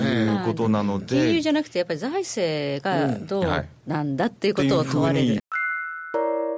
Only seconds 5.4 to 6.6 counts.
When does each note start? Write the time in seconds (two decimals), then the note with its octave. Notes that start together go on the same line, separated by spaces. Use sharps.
5.52 E6 F#6 C7
6.14 E4 A#4 C#5 D5 A#5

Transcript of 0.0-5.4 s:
いうことなので。金融じゃなくて、やっぱり財政がどうなんだっていうことを問われる。